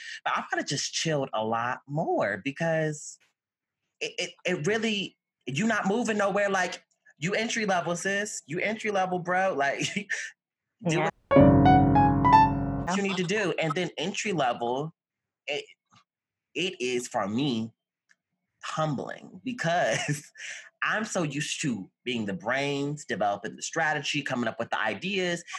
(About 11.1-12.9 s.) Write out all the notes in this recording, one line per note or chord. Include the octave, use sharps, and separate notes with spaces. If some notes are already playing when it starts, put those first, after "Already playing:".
C#5
G#1 F#2 C#3 D5
F#5
G#5
B5
A5